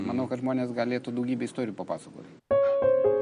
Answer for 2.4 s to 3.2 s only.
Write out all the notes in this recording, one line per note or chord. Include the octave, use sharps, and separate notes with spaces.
C#5
C5
G#4